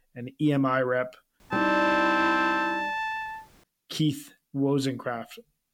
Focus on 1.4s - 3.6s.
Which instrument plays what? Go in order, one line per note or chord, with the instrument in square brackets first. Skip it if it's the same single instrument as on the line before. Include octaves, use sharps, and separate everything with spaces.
[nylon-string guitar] G3 D#4 [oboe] C4 [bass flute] E4 [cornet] A5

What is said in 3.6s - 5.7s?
Keith Wozencraft